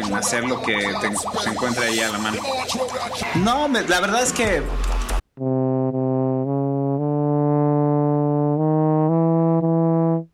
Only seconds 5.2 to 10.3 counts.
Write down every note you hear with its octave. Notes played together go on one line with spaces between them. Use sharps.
C3
C3
C#3
D3
D#3
E3
E3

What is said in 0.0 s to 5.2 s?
En hacer lo que se encuentra ahí a la mano. No, la verdad es que